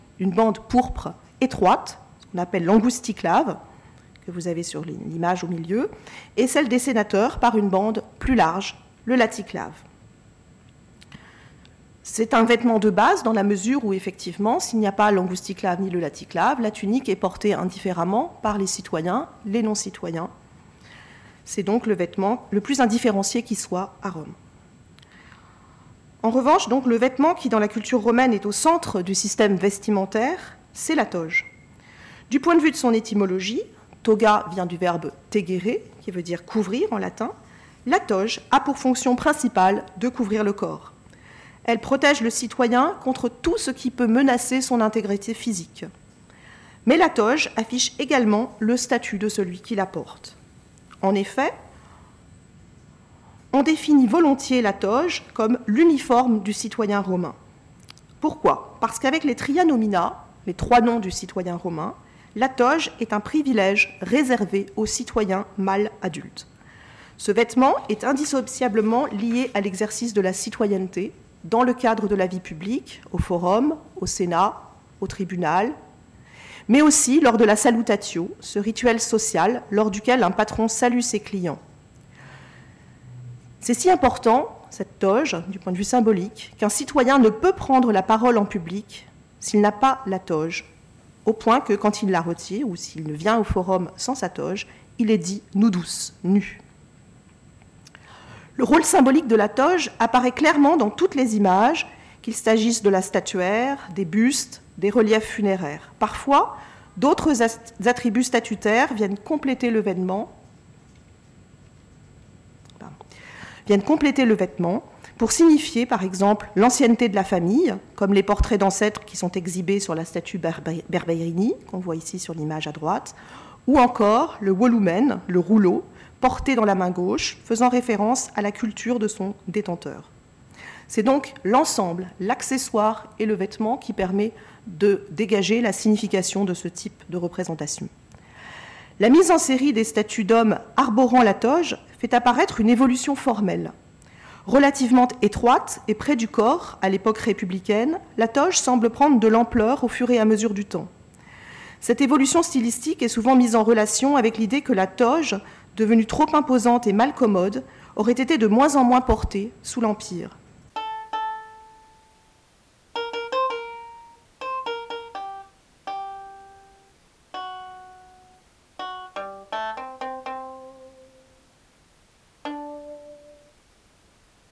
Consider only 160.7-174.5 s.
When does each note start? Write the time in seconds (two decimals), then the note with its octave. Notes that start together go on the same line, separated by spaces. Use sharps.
160.76 A4
161.13 A4
162.96 A#4
163.13 A#4
163.32 C5
163.50 A#4
164.41 C5
164.66 A#4
164.90 A#4
165.15 G4
165.87 G4
167.34 F#4
168.79 F#4
169.16 G3
169.52 A3
169.77 C4
170.01 C4
170.26 C4
172.45 D4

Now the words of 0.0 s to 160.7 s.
une bande pourpre étroite, qu'on appelle l'angousticlave, que vous avez sur l'image au milieu, et celle des sénateurs par une bande plus large, le laticlave. C'est un vêtement de base dans la mesure où, effectivement, s'il n'y a pas l'angousticlave ni le laticlave, la tunique est portée indifféremment par les citoyens, les non-citoyens. C'est donc le vêtement le plus indifférencié qui soit à Rome. En revanche, donc, le vêtement qui, dans la culture romaine, est au centre du système vestimentaire, c'est la toge. Du point de vue de son étymologie, toga vient du verbe tegere, qui veut dire couvrir en latin. La toge a pour fonction principale de couvrir le corps. Elle protège le citoyen contre tout ce qui peut menacer son intégrité physique. Mais la toge affiche également le statut de celui qui la porte. En effet, on définit volontiers la toge comme l'uniforme du citoyen romain. Pourquoi? Parce qu'avec les trianomina, les trois noms du citoyen romain, la toge est un privilège réservé aux citoyens mâles adultes. Ce vêtement est indissociablement lié à l'exercice de la citoyenneté dans le cadre de la vie publique, au forum, au Sénat, au tribunal, mais aussi lors de la salutatio, ce rituel social lors duquel un patron salue ses clients. C'est si important, cette toge, du point de vue symbolique, qu'un citoyen ne peut prendre la parole en public s'il n'a pas la toge, au point que quand il la retire ou s'il ne vient au forum sans sa toge, il est dit nous douce, nu. Le rôle symbolique de la toge apparaît clairement dans toutes les images, qu'il s'agisse de la statuaire, des bustes, des reliefs funéraires. Parfois, d'autres attributs statutaires viennent compléter le vêtement viennent compléter le vêtement pour signifier, par exemple, l'ancienneté de la famille, comme les portraits d'ancêtres qui sont exhibés sur la statue Berbeirini, qu'on voit ici sur l'image à droite, ou encore le volumen, le rouleau, porté dans la main gauche, faisant référence à la culture de son détenteur. C'est donc l'ensemble, l'accessoire et le vêtement qui permet de dégager la signification de ce type de représentation. La mise en série des statues d'hommes arborant la toge fait apparaître une évolution formelle. Relativement étroite et près du corps, à l'époque républicaine, la toge semble prendre de l'ampleur au fur et à mesure du temps. Cette évolution stylistique est souvent mise en relation avec l'idée que la toge, devenue trop imposante et mal commode, aurait été de moins en moins portée sous l'Empire.